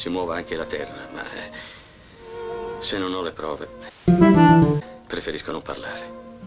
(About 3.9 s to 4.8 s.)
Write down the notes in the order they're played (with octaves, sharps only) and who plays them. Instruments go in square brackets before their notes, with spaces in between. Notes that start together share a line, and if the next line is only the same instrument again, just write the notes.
[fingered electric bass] F3
[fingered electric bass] G3 [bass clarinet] E4
[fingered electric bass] E3 [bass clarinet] D4
[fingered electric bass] E3
D3